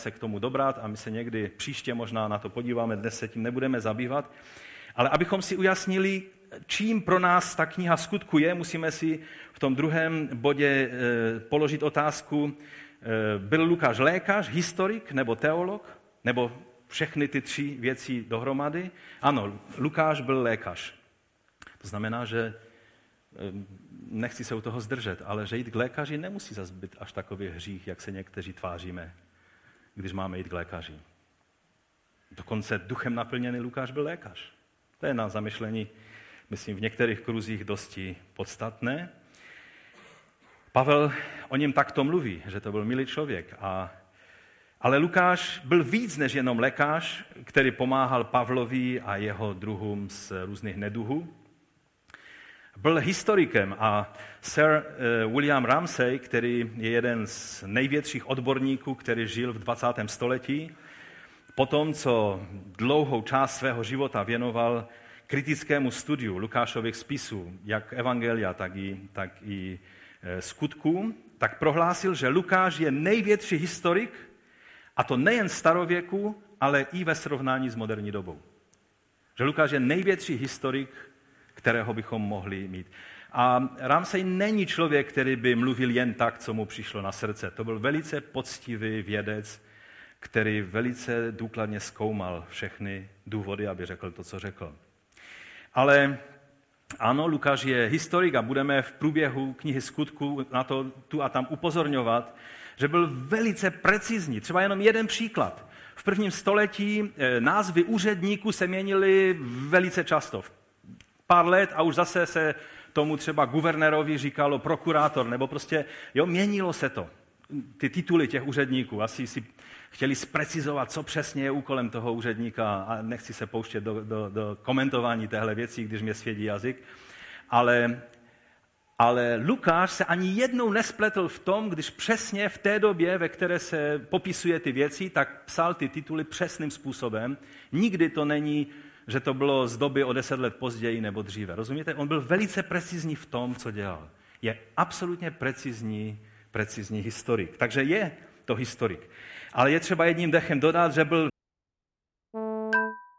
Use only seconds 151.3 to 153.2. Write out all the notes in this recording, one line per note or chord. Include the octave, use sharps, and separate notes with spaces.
A3
B5 G6